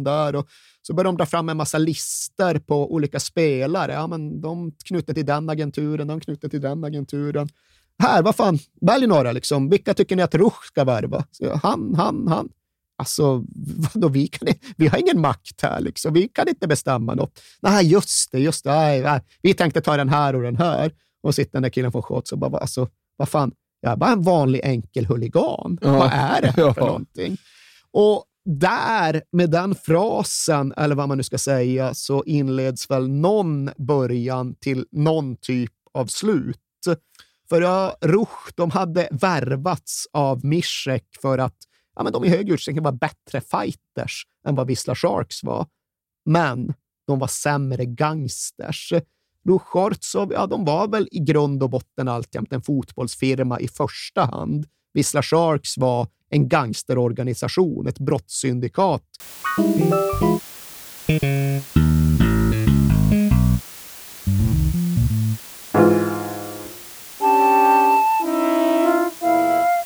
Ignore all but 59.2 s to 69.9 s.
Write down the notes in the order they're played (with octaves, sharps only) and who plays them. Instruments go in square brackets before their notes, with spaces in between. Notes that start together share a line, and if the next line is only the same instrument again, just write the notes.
[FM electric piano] C#6 D#6 F#6 A#6
G3 G#3 D#4 E4
D#3 F3 G4
G4 D5 E6
G1 D6
E3 G#3 E4 F4 B5
[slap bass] D#3
C#3
D#2
A1
A2
C#2
G#1
G#3
B1
[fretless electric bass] G2
F1 B1 A2
F1 C2 D#3
F3
C#2 A#2
A2
[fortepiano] G#2 E3 F4
[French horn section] C#4 D4 G4 [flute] A5
[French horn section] C#4 D#4 E4
[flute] F4
[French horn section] E2 A#2 E4 [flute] F5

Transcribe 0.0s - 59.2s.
där och så börjar de dra fram en massa listor på olika spelare. Ja, men de knutet till den agenturen, de knutet till den agenturen. Här, vad fan, välj några liksom. Vilka tycker ni att Ruch ska värva? Så, han, han, han. Alltså, vadå, vi, kan, vi har ingen makt här, liksom. vi kan inte bestämma något. Nej, just det, just det. Nej, nej. Vi tänkte ta den här och den här. Och sitter den där killen från Shots och bara, alltså, vad fan, jag är bara en vanlig enkel huligan. Ja. Vad är det här för Ja. någonting? Och där, med den frasen, eller vad man nu ska säga, så inleds väl någon början till någon typ av slut. För ja, Ruch, de hade värvats av Mischek för att ja, men de i hög utsträckning var bättre fighters än vad Wisla Sharks var. Men de var sämre gangsters. Ruchortsov, ja, de var väl i grund och botten alltjämt en fotbollsfirma i första hand. Wisla Sharks var en gangsterorganisation, ett brottssyndikat